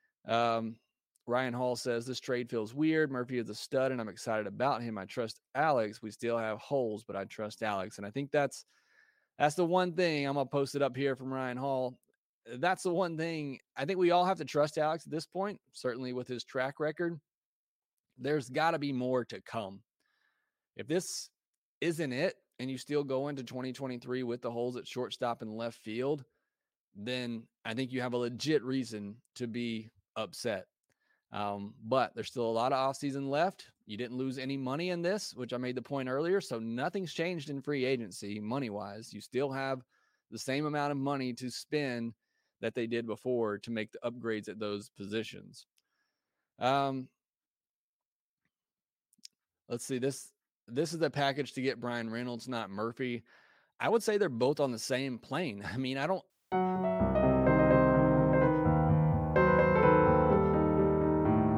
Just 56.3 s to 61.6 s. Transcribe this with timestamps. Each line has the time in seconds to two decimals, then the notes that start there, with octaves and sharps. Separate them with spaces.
56.52 F#3 F#5
56.76 F#3
56.84 E5
57.00 C2
57.15 D#5
57.23 C3
57.46 D#3 C5
57.59 D#5
57.71 C3 C5
57.94 D#3
58.18 D#3
58.33 C5
58.41 D#3 B4
58.65 D#2
58.89 D#2
59.12 D#2
59.36 F#3 C5
59.47 B4
59.59 F#3 C5
59.75 A4
59.83 D#3 B4
60.06 D#2
60.30 G3 A4
60.53 D#4
60.78 G3
61.01 D#4
61.25 A2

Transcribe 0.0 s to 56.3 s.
Um, Ryan Hall says this trade feels weird. Murphy is a stud, and I'm excited about him. I trust Alex. We still have holes, but I trust Alex, and I think that's that's the one thing I'm gonna post it up here from Ryan Hall. That's the one thing I think we all have to trust Alex at this point, certainly with his track record. There's got to be more to come. If this isn't it, and you still go into 2023 with the holes at shortstop and left field, then I think you have a legit reason to be upset. Um, but there's still a lot of offseason left. You didn't lose any money in this, which I made the point earlier. So nothing's changed in free agency money wise. You still have the same amount of money to spend that they did before to make the upgrades at those positions. Um, let's see this. This is the package to get Bryan Reynolds, not Murphy. I would say they're both on the same plane. I mean, I don't.